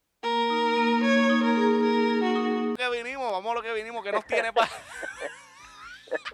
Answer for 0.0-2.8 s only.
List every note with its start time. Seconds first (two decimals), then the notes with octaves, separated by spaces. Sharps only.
0.23 A#3 A#4
0.50 D#4
0.77 A#3
1.03 A#3 C#5
1.29 D#4
1.43 A#4
1.56 G#4
1.82 G#4 A#4
2.09 G#4
2.23 F#4
2.35 D#4